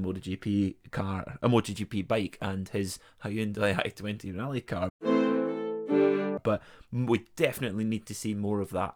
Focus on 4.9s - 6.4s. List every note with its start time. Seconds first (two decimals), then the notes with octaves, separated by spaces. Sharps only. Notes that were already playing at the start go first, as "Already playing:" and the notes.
5.05 E3 A3 C4 C5
5.47 A4
5.88 D3 G3 D4 A4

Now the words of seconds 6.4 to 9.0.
But we definitely need to see more of that.